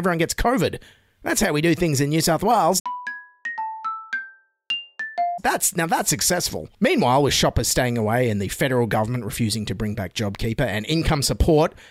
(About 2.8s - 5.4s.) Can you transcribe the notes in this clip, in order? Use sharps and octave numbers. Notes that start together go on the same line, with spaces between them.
B5
G#6
A#6
A5
E6
G6
F7
A6
F5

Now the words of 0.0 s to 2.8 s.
everyone gets COVID. That's how we do things in New South Wales.